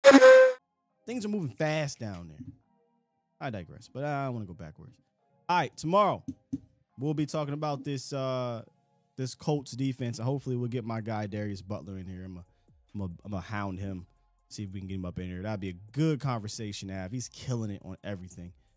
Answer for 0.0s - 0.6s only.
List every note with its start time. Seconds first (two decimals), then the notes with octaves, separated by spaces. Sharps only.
0.05 C#5
0.12 C#4
0.20 C5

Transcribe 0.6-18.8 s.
Things are moving fast down there. I digress, but I want to go backwards. All right, tomorrow we'll be talking about this uh this Colts defense, and hopefully we'll get my guy Darius Butler in here. I'm a, I'm a, I'm a hound him, see if we can get him up in here. That'd be a good conversation to have. He's killing it on everything.